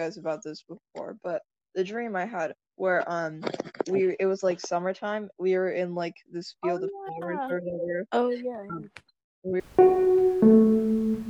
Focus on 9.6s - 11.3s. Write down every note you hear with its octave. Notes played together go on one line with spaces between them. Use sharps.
F#4
A3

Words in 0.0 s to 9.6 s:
guys about this before, but the dream I had where um we it was like summertime. We were in like this field Oh, of flowers yeah. or whatever. Oh yeah. We